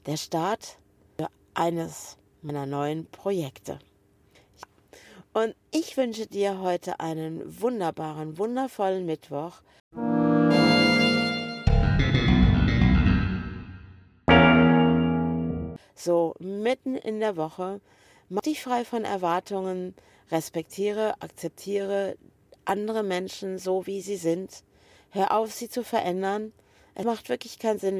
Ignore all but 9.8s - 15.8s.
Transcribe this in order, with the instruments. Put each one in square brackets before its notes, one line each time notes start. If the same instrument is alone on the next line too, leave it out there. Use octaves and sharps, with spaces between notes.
[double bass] E3 D4 [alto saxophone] A#3
[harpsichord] D#2 G#2 [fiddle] F5
[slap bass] D1
F#2
C3
A#2
B1
G1
D2
A#2
B1
D2
F#2
[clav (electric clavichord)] E2 C#4 A#4 F5